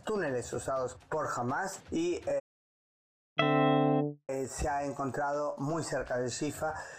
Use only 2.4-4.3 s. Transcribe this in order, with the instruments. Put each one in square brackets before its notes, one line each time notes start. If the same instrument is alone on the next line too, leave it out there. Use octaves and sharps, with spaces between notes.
[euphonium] D3 [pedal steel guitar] C4 E5